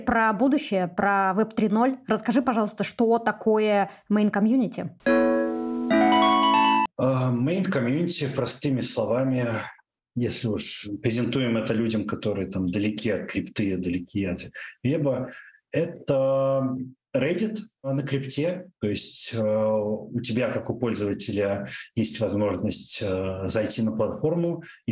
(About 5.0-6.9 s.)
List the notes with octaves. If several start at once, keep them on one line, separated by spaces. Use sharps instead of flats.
B3 E4 A4 C#5
A3 C#4 E4 E5
F#5
B5
C#6
C#6
B5
A5
B5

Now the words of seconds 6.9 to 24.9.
Main community, простыми словами, если уж презентуем это людям, которые там далеки от крипты, далеки от веба, это Reddit на крипте, то есть э, у тебя, как у пользователя, есть возможность э, зайти на платформу и